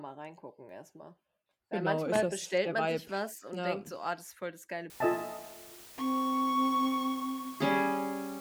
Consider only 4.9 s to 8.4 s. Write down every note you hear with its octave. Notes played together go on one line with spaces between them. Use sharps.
F4 A4 D#5 E5 G#5 A5
C4 C#6
G3 C#4 G#4